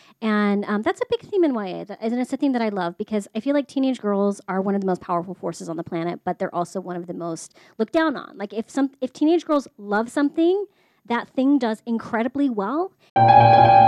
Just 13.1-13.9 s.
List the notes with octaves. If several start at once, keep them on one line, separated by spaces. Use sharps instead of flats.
A#2 G5
G#5
A#2 G5
A#2 G#5
G5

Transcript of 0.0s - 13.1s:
and um, that's a big theme in YA, and it's a theme that I love because I feel like teenage girls are one of the most powerful forces on the planet, but they're also one of the most looked down on. Like if some if teenage girls love something, that thing does incredibly well